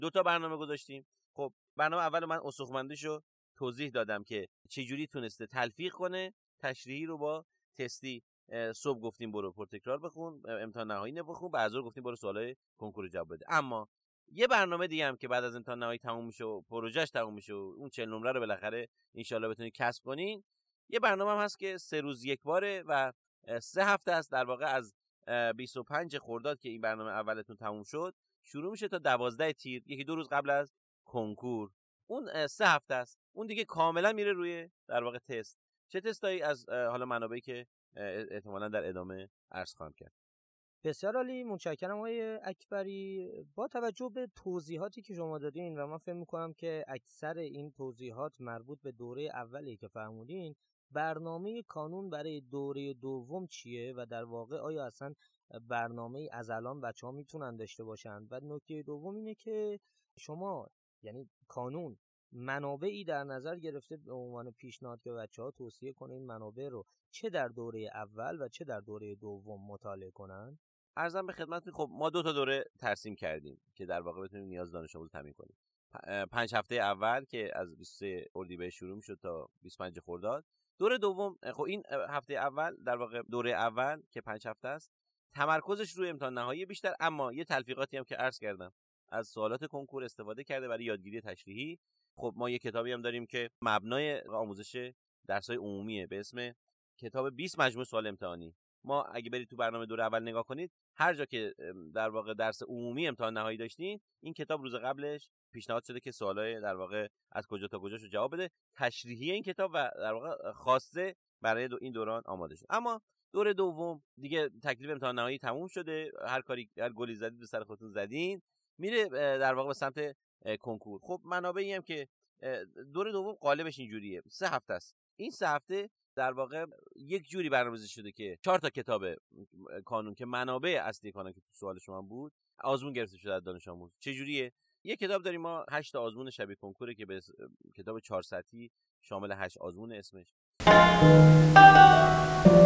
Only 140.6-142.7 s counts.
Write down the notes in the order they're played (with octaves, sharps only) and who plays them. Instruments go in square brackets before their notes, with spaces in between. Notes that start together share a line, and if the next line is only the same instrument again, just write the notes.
[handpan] F3 [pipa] G#3 F4
[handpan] D#3 B4
[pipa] G4
F#4
[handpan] E5
F3 G3 D5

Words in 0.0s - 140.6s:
دو تا برنامه گذاشتیم. خب برنامه اول من رو توضیح دادم که چه جوری تونسته تلفیق کنه تشریحی رو با تستی صبح گفتیم برو پرتکرار بخون امتحان نهایی بخون بعد گفتیم برو سوالای کنکور جواب بده. اما یه برنامه دیگه هم که بعد از امتحان نهایی تموم میشه و پروژهش تموم میشه و اون 40 نمره رو بالاخره ان بتونید کسب کنین یه برنامه هم هست که سه روز یک باره و سه هفته است در واقع از 25 خرداد که این برنامه اولتون تموم شد. شروع میشه تا 12 تیر یکی دو روز قبل از کنکور. اون سه هفته است. اون دیگه کاملا میره روی در واقع تست. چه تستایی از حالا منابعی که احتمالا در ادامه عرض خواهم کرد. بسیار عالی. متشکرم آقای اکبری. با توجه به توضیحاتی که شما دادین و من فکر می‌کنم که اکثر این توضیحات مربوط به دوره اولی که فرمودین برنامه کانون برای دوره دوم چیه و در واقع آیا اصلا برنامه از الان بچه ها می‌تونن داشته باشن؟ و نکته دوم اینه که شما یعنی کانون منابعی در نظر گرفته به عنوان پیشنهاد که بچه ها توصیه کنه این منابع رو چه در دوره اول و چه در دوره دوم مطالعه کنن؟ ارزم به خدمت خب ما دو تا دوره ترسیم کردیم که در واقع بتونیم نیاز دانش آموز تامین کنیم. پنج هفته اول که از 23 اردیبهشت شروع می‌شد تا 25 خرداد دوره دوم خب این هفته اول در واقع دوره اول که پنج هفته است تمرکزش روی امتحان نهایی بیشتر اما یه تلفیقاتی هم که عرض کردم از سوالات کنکور استفاده کرده برای یادگیری تشریحی. خب ما یه کتابی هم داریم که مبنای آموزش درسای عمومیه به اسم کتاب 20 مجموع سوال امتحانی. ما اگه برید تو برنامه دور اول نگاه کنید هر جا که در واقع درس عمومی امتحان نهایی داشتین این کتاب روز قبلش پیشنهاد شده که سوالای در واقع از کجا تا کجاش رو جواب بده. تشریحی این کتاب و در واقع خواسته برای دو این دوران آماده شد. اما دور دوم دیگه تکلیف امتحان نهایی تموم شده. هر کاری هر گلی زدید به سر خودتون زدین. میره در واقع به سمت کنکور. خب منابعی هم که دور دوم قالبش اینجوریه. سه هفته است. این سه هفته در واقع یک جوری برنامه‌ریزی شده که چهار تا کتاب کانون که منابع اصلی کانون که تو سوال شما بود آزمون گرفته شده از دانش آموز. چه جوریه؟ یک کتاب داریم ما 8 آزمون شبیه کنکوره که به کتاب 4 سطحی شامل 8 آزمون اسمش.